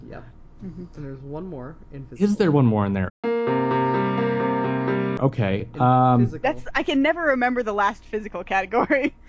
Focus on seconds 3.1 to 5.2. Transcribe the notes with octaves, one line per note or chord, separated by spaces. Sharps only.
A#3
C3
C3
G3
A#3
C3
C3
G3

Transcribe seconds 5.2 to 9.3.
Okay. Um. That's I can never remember the last physical category.